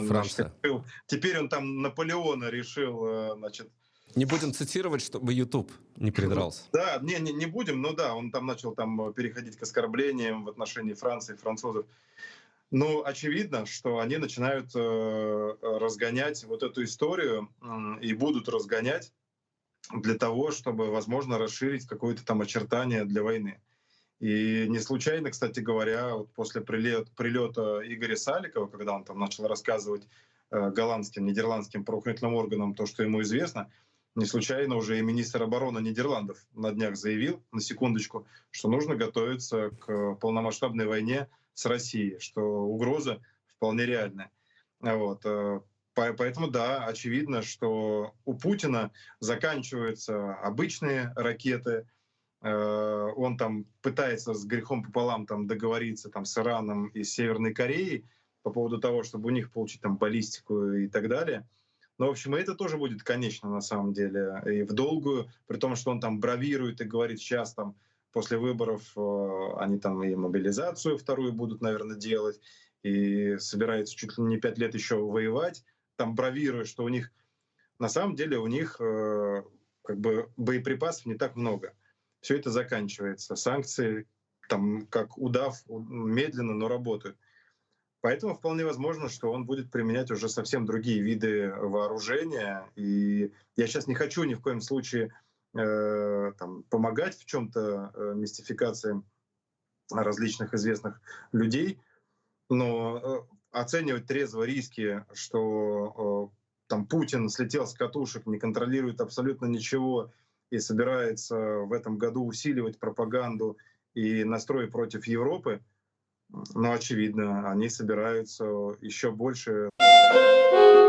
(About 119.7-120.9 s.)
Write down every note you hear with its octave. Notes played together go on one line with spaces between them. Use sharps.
F5
C5
F#4 G#4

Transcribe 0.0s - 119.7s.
он Франция. решил, теперь он там Наполеона решил, э, значит. Не будем цитировать, чтобы YouTube не придрался. Да, не, не, не будем, но да, он там начал там переходить к оскорблениям в отношении Франции, французов. Но очевидно, что они начинают э, разгонять вот эту историю э, и будут разгонять для того, чтобы, возможно, расширить какое-то там очертание для войны. И не случайно, кстати говоря, вот после прилет, прилета Игоря Саликова, когда он там начал рассказывать э, голландским, нидерландским правоохранительным органам то, что ему известно, не случайно уже и министр обороны Нидерландов на днях заявил, на секундочку, что нужно готовиться к полномасштабной войне с Россией, что угроза вполне реальная. Вот. Э, поэтому да, очевидно, что у Путина заканчиваются обычные ракеты, он там пытается с грехом пополам там договориться там с Ираном и Северной Кореей по поводу того, чтобы у них получить там баллистику и так далее. Но, в общем, это тоже будет конечно на самом деле и в долгую, при том, что он там бравирует и говорит сейчас там после выборов э, они там и мобилизацию вторую будут, наверное, делать, и собираются чуть ли не пять лет еще воевать, там бравируя, что у них на самом деле у них э, как бы боеприпасов не так много все это заканчивается. Санкции, там, как удав, медленно, но работают. Поэтому вполне возможно, что он будет применять уже совсем другие виды вооружения. И я сейчас не хочу ни в коем случае э, там, помогать в чем-то э, мистификации различных известных людей, но э, оценивать трезво риски, что э, там Путин слетел с катушек, не контролирует абсолютно ничего, и собирается в этом году усиливать пропаганду и настрой против Европы, но очевидно, они собираются еще больше